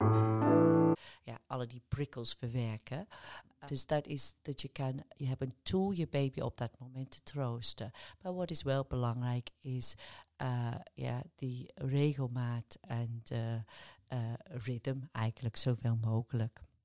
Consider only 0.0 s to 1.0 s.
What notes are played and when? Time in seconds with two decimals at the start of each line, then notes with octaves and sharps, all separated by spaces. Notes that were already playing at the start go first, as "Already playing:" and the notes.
0.01 A2
0.41 D4
0.47 E3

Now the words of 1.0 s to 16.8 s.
ja, alle die prikkels verwerken. Dus dat is dat je kan, je hebt een tool je baby op dat moment te troosten. Maar wat is wel belangrijk is ja, die regelmaat en ritme eigenlijk zoveel mogelijk.